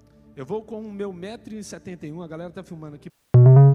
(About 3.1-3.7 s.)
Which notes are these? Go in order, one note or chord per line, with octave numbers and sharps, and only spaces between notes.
B2
C3
C#3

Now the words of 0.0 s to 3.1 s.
Eu vou com o meu 1,71m, a galera está filmando aqui.